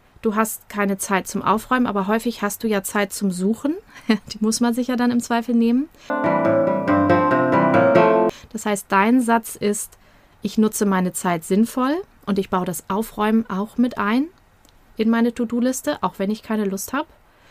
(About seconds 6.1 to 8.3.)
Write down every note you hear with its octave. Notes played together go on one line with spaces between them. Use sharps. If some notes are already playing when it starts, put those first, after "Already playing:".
Already playing: A3 C4 D4
E3 G3
A2
G3
G2 C4
F3 C4
C3 C4
E3 G3
A2 A#3
F3 A3